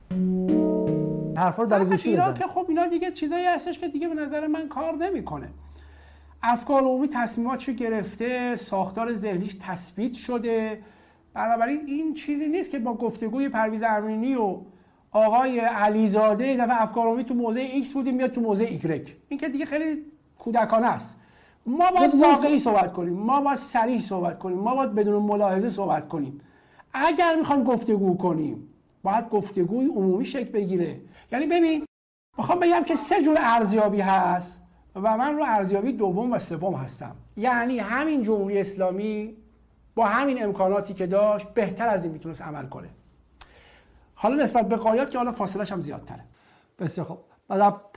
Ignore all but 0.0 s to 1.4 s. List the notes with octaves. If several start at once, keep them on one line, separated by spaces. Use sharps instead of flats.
F#3
A3 D#4
D#3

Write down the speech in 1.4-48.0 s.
حرفا رو در گوشی بزن. که خب اینا دیگه چیزایی هستش که دیگه به نظر من کار نمی‌کنه. افکار عمومی تصمیماتشو گرفته ساختار ذهنیش تثبیت شده. بنابراین این چیزی نیست که با گفتگوی پرویز امینی و آقای علیزاده دفعه افکار عمومی تو موضع X بودیم میاد تو موضع Y این که دیگه خیلی کودکانه است. ما باید واقعی صحبت کنیم. ما باید سریح صحبت کنیم. ما باید بدون ملاحظه صحبت کنیم. اگر می‌خوایم گفتگو کنیم باید گفتگوی عمومی شکل بگیره. یعنی ببین می‌خوام بگم که سه جور ارزیابی هست. و من رو ارزیابی دوم و سوم هستم. یعنی همین جمهوری اسلامی با همین امکاناتی که داشت بهتر از این می‌تونست عمل کنه. حالا نسبت به قایات که حالا فاصلش هم زیادتره. بسیار خوب. در